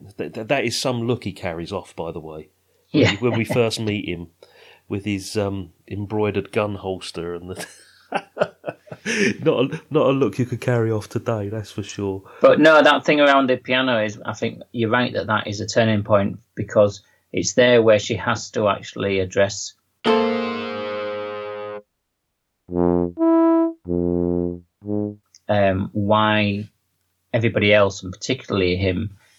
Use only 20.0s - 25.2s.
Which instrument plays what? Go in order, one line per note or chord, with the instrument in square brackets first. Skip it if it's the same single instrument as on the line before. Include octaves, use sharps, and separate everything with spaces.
[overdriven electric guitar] G#3 C5 [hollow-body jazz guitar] A#3 A4
[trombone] F2
E4
F2
G#2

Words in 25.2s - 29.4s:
um, why everybody else, and particularly him,